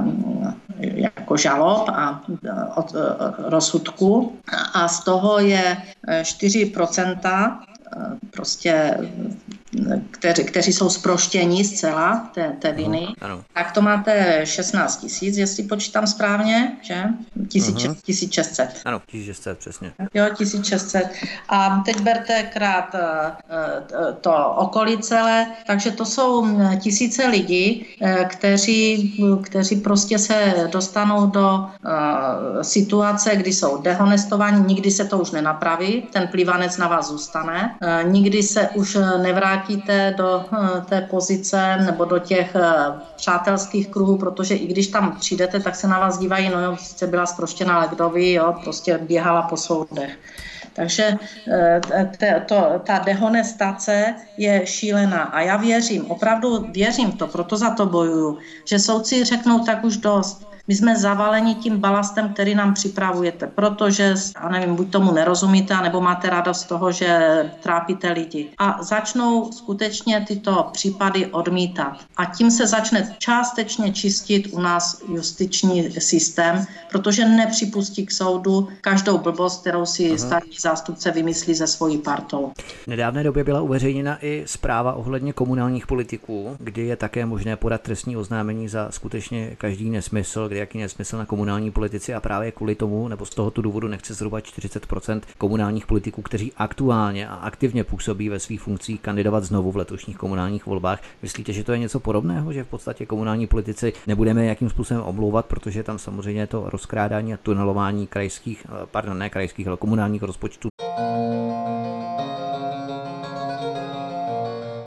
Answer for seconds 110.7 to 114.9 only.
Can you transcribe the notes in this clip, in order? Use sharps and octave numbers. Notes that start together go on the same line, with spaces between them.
F3 A#4
A#2 B4
A#2
F3
F3
A#2
F3
F3
C#3 D#5
F3
C#3
C#3
C#3
F3
C#3 C#5
C#5
C#3
B4
C#3 A#4
F3 G#4
C#3
F3
A#2
F#3
A#2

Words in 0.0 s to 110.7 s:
jako žalob a od rozsudku a z toho je 4 prostě kteři, kteří jsou zproštěni zcela té, té viny, ano. tak to máte 16 tisíc, jestli počítám správně, že? 1600. Mhm. Ano, 1600, přesně. Jo, 1600. A teď berte krát eh, eh, to okolí celé, takže to jsou hm, tisíce lidí, eh, kteří, kteří prostě se dostanou do situace, kdy jsou dehonestovaní, nikdy se to už nenapraví, ten plivanec na vás zůstane, nikdy se už nevrátí vrátíte do eh, té pozice nebo do těch eh, přátelských kruhů, protože i když tam přijdete, tak se na vás dívají, no jo, jste byla zproštěná Legdovi, jo, prostě běhala po soudech. Takže eh, to, ta dehonestace je šílená a já věřím, opravdu věřím to, proto za to bojuju, že soudci řeknou tak už dost, my jsme zavaleni tím balastem, který nám připravujete, protože, a nevím, buď tomu nerozumíte, nebo máte radost z toho, že trápíte lidi. A začnou skutečně tyto případy odmítat. A tím se začne částečně čistit u nás justiční systém, protože nepřipustí k soudu každou blbost, kterou si Aha. státní zástupce vymyslí ze svojí partou. V nedávné době byla uveřejněna i zpráva ohledně komunálních politiků, kdy je také možné podat trestní oznámení za skutečně každý nesmysl, jaký nesmysl na komunální politici a právě kvůli tomu, nebo z tohoto důvodu nechce zhruba 40% komunálních politiků, kteří aktuálně a aktivně působí ve svých funkcích kandidovat znovu v letošních komunálních volbách. Myslíte, že to je něco podobného, že v podstatě komunální politici nebudeme jakým způsobem omlouvat, protože tam samozřejmě to rozkrádání a tunelování krajských, eh, pardon, ne krajských, ale komunálních rozpočtů